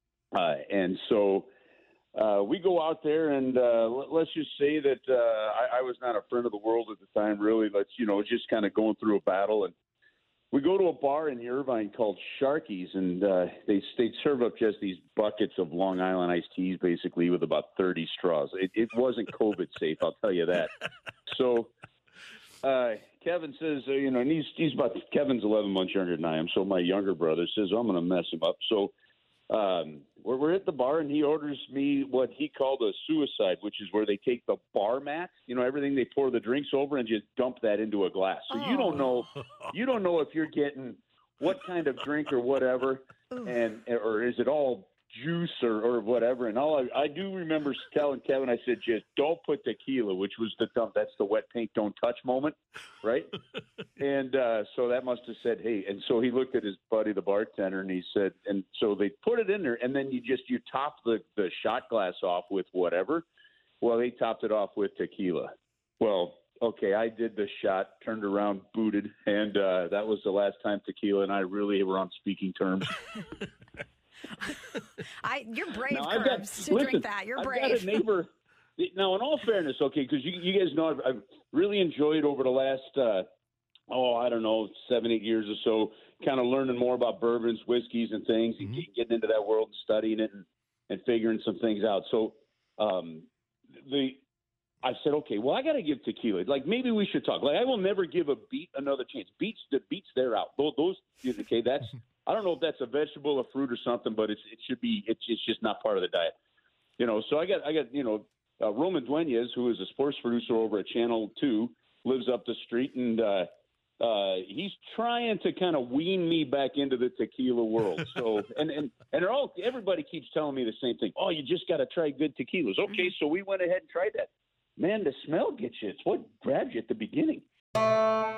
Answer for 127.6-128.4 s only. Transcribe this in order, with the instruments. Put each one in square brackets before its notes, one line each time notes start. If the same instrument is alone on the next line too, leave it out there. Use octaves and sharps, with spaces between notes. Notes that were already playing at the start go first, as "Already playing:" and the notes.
[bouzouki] A3